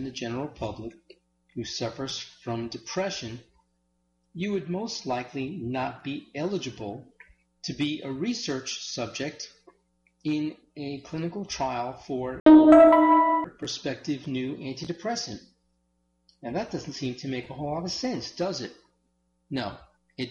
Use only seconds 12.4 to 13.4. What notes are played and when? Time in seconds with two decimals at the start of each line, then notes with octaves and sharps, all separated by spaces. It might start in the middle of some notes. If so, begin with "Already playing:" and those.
12.46 D#4
12.72 E5
12.92 B5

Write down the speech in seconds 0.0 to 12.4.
the general public who suffers from depression, you would most likely not be eligible to be a research subject in a clinical trial for